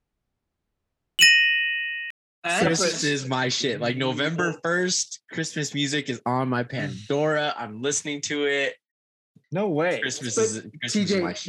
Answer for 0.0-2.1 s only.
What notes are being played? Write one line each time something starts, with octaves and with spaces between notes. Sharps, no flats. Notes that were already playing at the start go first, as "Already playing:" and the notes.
A#6 D#7 E7 F#7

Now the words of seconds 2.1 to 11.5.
Christmas is my shit. Like November 1st, Christmas music is on my Pandora. I'm listening to it. No way. Christmas But is Christmas is my TJ, shit.